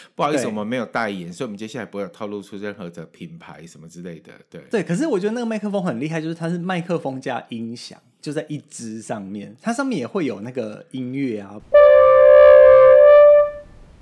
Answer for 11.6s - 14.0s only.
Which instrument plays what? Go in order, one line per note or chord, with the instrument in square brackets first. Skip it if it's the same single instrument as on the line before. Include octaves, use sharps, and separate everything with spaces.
[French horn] C5 [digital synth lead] D5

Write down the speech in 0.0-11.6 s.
不好意思，我们没有代言，所以我们接下来不会有透露出任何的品牌什么之类的。对对，可是我觉得那个麦克风很厉害，就是它是麦克风加音响，就在一支上面，它上面也会有那个音乐啊。